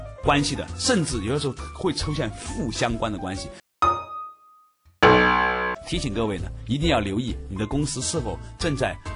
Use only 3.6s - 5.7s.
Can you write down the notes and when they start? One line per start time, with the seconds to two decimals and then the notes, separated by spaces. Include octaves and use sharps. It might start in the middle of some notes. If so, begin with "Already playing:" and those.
3.82 D#6
5.03 B1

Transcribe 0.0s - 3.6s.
关系的，甚至有的时候会出现负相关的关系。